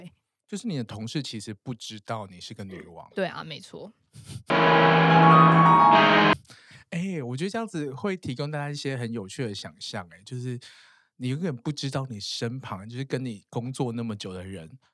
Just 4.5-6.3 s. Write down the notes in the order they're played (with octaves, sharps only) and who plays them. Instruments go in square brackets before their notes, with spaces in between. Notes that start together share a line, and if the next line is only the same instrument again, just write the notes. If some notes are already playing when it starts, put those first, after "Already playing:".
Already playing: [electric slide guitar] E3 A#3 C#4 [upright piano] C#5
[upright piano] G#5
C#6
D#6
C#6
A#5
G#5
[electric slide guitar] E3 G#3 D#4 G#4 [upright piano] E5
[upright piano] D#5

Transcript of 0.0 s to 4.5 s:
嗯，就是你的同事其实不知道你是个女王。对啊，没错。